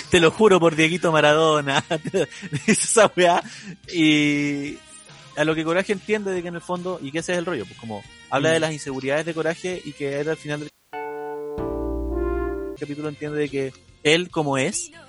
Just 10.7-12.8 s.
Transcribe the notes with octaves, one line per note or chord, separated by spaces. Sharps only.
D3 F#5 A5 F#6
A#1 D4 E4 G4
G3 F4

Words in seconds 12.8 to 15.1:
capítulo entiende de que él como es,